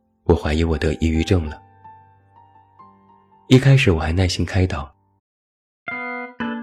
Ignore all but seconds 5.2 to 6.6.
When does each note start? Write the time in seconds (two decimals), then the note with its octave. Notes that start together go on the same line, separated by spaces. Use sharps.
5.88 B3 F5
6.40 A#3 D4 A4 B4